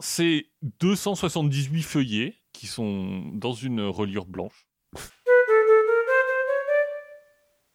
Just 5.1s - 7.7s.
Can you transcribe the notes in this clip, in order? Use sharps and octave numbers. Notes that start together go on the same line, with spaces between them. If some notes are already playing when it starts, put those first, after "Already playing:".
B4
A4
A4
A#4
C5
C5
C#5
D5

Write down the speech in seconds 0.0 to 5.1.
C'est 278 feuillets qui sont dans une reliure blanche.